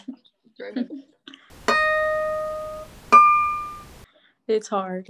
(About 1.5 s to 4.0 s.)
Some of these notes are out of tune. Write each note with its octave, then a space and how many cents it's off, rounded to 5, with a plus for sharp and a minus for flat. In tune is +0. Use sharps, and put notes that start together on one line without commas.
D#5 -10
D6 +35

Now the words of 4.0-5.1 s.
it's hard.